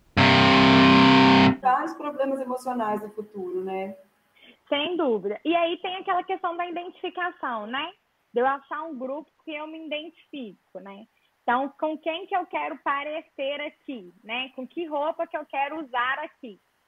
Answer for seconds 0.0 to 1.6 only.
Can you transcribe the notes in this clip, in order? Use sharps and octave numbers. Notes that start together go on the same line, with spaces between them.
G2 C3